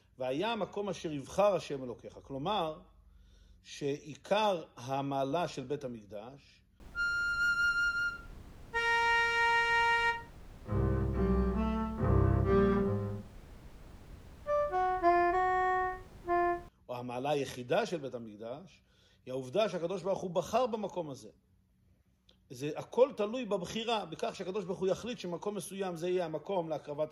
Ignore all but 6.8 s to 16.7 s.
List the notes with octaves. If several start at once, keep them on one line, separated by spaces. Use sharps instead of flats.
F6
A#4 A#5
C2 G#2
B1 G3
A3
G1 C2
A#1 G3
G#2
D5
F#4
F4
F#4
F4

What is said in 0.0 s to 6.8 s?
והיה המקום אשר יבחר השם אלוקיך. כלומר, שעיקר המעלה של בית המקדש,